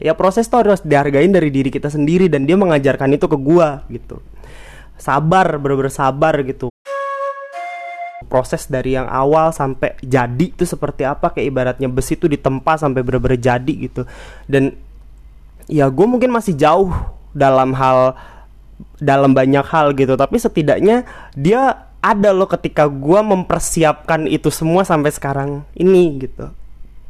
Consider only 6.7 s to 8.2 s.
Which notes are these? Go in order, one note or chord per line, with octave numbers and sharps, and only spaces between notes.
C#5
F5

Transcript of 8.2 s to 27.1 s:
Proses dari yang awal sampai jadi itu seperti apa kayak ibaratnya besi itu ditempa sampai bener-bener jadi gitu. Dan ya gue mungkin masih jauh dalam hal dalam banyak hal gitu. Tapi setidaknya dia ada loh ketika gue mempersiapkan itu semua sampai sekarang ini gitu.